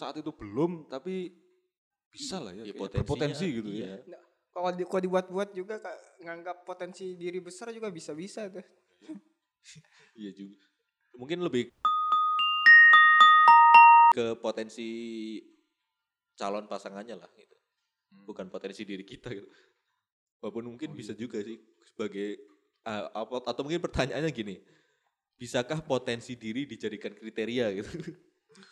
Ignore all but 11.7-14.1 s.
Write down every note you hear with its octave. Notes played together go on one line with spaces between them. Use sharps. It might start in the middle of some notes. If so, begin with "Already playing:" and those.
D#6
D#6
F7
A#6
D#6
D#6
A#5
A#5